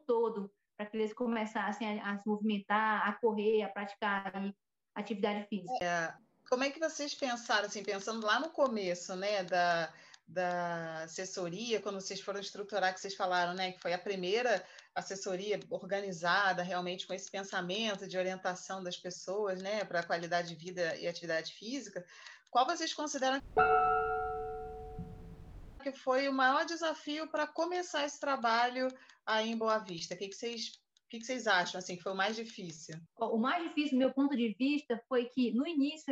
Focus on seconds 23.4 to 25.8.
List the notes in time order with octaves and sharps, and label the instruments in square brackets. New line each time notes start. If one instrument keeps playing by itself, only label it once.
[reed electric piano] A4 F#5 E6 F6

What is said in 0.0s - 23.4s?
todo para que eles começassem a, a, se movimentar, a correr, a praticar atividade física. É, como é que vocês pensaram, assim, pensando lá no começo, né, da, da assessoria, quando vocês foram estruturar, que vocês falaram, né, que foi a primeira assessoria organizada, realmente com esse pensamento de orientação das pessoas, né, para a qualidade de vida e atividade física, qual vocês consideram